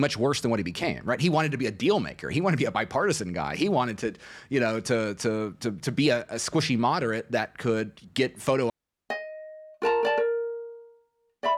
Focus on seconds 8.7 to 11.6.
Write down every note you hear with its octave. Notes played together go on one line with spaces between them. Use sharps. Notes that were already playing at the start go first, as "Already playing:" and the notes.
D#5
F4 A#4 A5 A#5
A#4 D5 A5
A#4
D5 E5 B5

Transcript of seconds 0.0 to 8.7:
much worse than what he became, right? He wanted to be a deal maker. He wanted to be a bipartisan guy. He wanted to, you know, to to to, to be a, a squishy moderate that could get photo